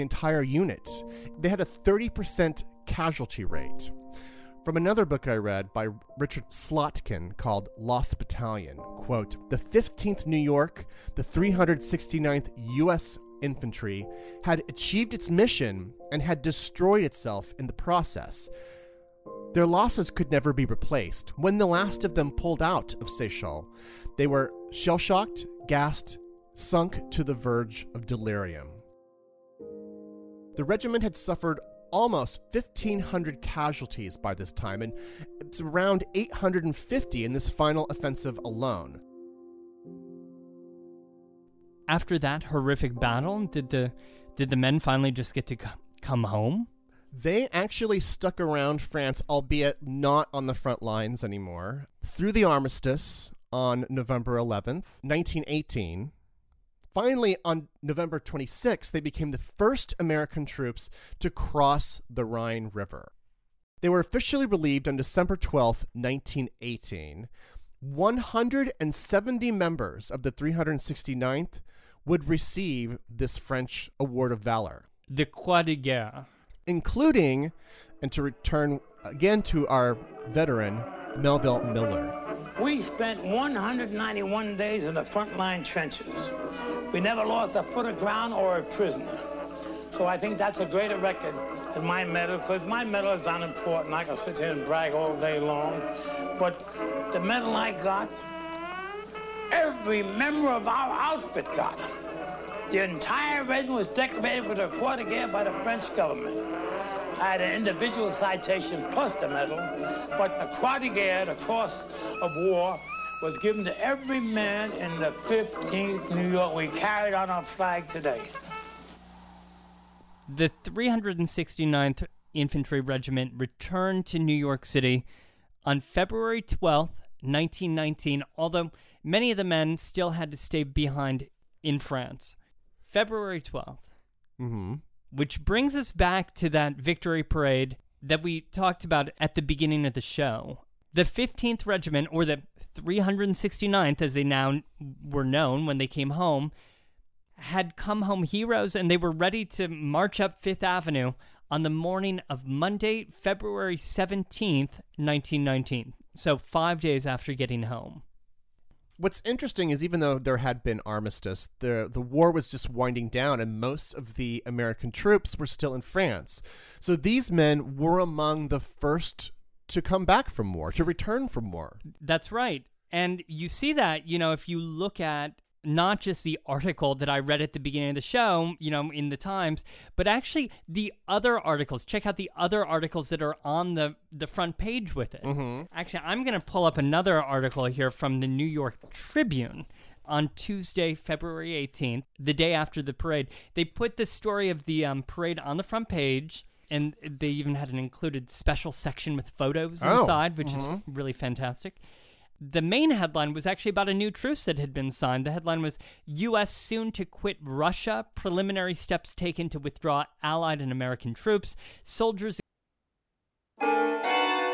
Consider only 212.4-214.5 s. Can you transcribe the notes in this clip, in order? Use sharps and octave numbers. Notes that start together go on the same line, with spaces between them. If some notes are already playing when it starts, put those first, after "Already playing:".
A3 D4 A4 A#4 G#5
D#4 F#4 B4 F5 F#5 A5